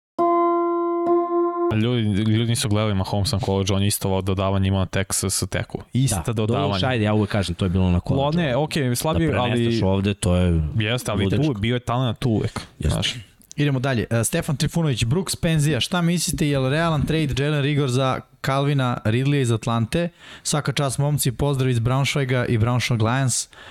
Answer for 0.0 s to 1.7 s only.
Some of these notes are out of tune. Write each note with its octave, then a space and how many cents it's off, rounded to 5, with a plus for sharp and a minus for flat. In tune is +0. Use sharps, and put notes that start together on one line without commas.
F4 -30
F4 -10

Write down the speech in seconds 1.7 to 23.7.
A ljudi, ljudi nisu gledali Mahomes na college, on je isto ovo dodavanje imao na Texas Teku. Ista da, dodavanja. Dobro, ajde, ja uvek kažem, to je bilo na college. ne, okej, da slabije, preneseš ali... ovde, to je... Jeste, ali tu, bio je talent tu uvek. Jeste. Znaš, Idemo dalje. Uh, Stefan Trifunović, Brooks Penzija, šta mislite, je li realan trade Jalen Rigor za Calvina Ridley iz Atlante? Svaka čast momci, pozdrav iz Braunschweiga i Braunschweig Lions.